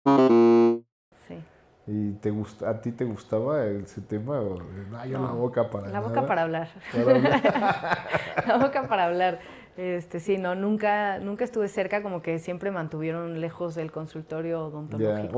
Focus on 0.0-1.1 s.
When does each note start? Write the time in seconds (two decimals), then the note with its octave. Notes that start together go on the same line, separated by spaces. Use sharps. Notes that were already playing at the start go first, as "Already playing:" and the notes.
0.06 C#3
0.18 C3
0.29 A#2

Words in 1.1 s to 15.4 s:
Sí. ¿Y te gusta, a ti te gustaba ese tema? O, no, yo No, la boca para La boca nada"? para hablar. Para hablar. la boca para hablar. Este, sí, no, nunca, nunca estuve cerca, como que siempre mantuvieron lejos del consultorio Ya. odontológico.